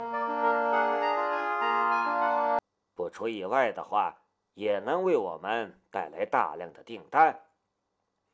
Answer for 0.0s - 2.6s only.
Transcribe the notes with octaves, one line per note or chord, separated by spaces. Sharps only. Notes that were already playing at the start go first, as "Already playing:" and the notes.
Already playing: A#3
D5
D4
A#4
G#4 F#5
A#5
F4
G#5
A#3 A#5
G#5
D4
F#5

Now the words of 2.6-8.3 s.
不出意外的话，也能为我们带来大量的订单。